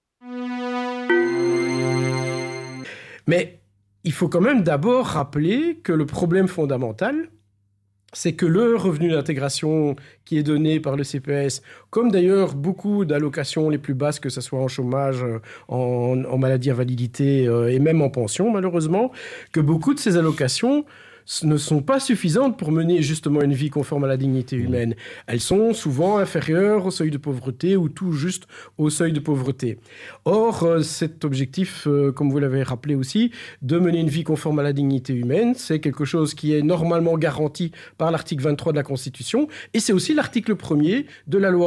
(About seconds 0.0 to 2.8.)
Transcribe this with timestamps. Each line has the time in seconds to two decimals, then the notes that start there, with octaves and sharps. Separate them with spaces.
0.20 B3
1.10 C3 F4 C7